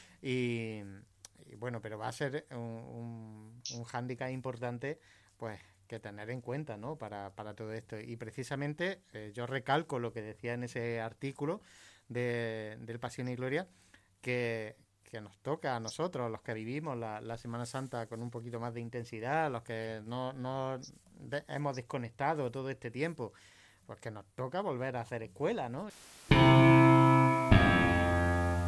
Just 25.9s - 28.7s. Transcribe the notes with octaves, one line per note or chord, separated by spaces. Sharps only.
C3 E4
F2